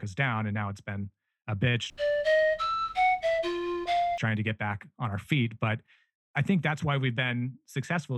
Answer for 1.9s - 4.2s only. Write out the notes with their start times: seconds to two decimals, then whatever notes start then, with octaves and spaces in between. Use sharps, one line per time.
1.98 D5
2.24 D#5
2.59 E6
2.96 F#5
3.22 E5
3.43 F4
3.87 F5